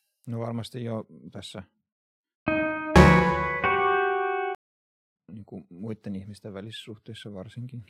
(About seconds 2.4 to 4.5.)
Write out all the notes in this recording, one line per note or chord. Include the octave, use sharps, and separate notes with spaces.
D#4
D2 F3 F#3 B4 C#5 G#5
F#4 G4 C#6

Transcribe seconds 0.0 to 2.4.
No varmasti jo tässä